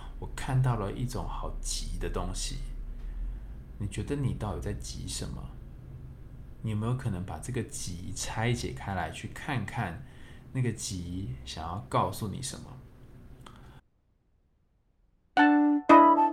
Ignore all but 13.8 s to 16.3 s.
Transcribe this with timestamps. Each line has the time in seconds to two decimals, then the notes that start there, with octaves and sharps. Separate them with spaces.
15.37 D4 F#5 A5
15.89 D4 E4 D#5 B5
16.16 A5